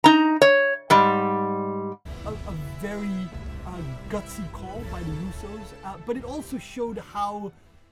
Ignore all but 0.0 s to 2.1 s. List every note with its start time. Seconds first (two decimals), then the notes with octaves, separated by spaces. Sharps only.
0.04 D#4 A#5
0.42 C#5
0.90 G#2 G3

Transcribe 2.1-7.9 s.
a, a very uh, gutsy call by the Russos, uh, but it also showed how